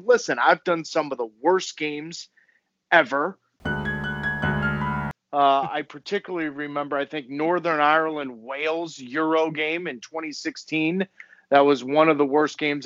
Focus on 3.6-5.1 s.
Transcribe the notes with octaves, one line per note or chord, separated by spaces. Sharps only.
D2 D3 G#3 F#6
G#6
F#6
G#6
D2 D3 G#3 F#6
F6
B5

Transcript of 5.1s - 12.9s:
uh, I particularly remember, I think, Northern Ireland Wales Euro game in 2016. That was one of the worst games